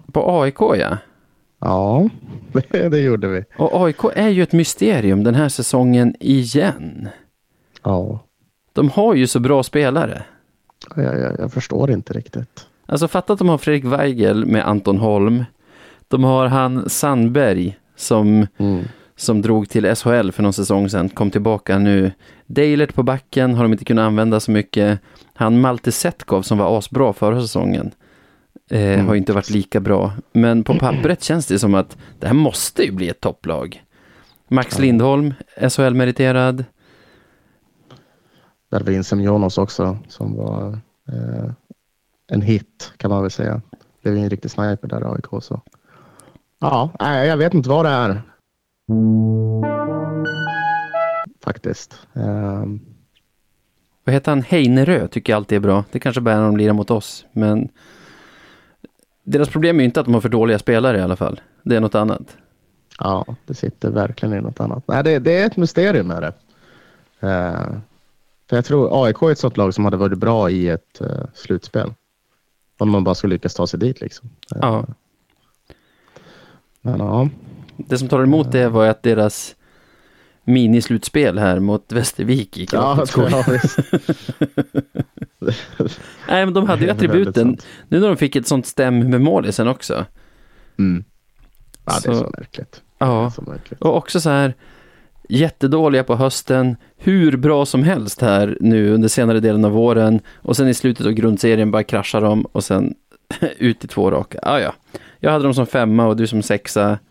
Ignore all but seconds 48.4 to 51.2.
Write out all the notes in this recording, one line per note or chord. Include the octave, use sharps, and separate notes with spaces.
A2
D4
D#3
F#6
G#5
E5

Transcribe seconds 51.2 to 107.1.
faktiskt. Ehm, Vad heter han? Heinerö tycker jag alltid är bra. Det kanske bara är när de lirar mot oss. Men deras problem är ju inte att de har för dåliga spelare i alla fall. Det är något annat. Ja, det sitter verkligen i något annat. Nej, det, det är ett mysterium med det. Eh, för jag tror AIK är ett sånt lag som hade varit bra i ett eh, slutspel. Om man bara skulle lyckas ta sig dit liksom. Eh, Ja. Men ja, Det som talar emot det var att deras minislutspel här mot Västervik gick ja, ja. Nej, men de hade ju attributen. Nu när de fick ett sånt stäm med målisen också. Mm. Ja, det är Så- så märkligt. Ja, så märkligt. och också så här. jättedåliga på hösten, hur bra som helst här nu under senare delen av våren och sen i slutet av grundserien bara kraschar de och sen ut i två raka. Ah, ja. Jag hade dem som femma och du som sexa.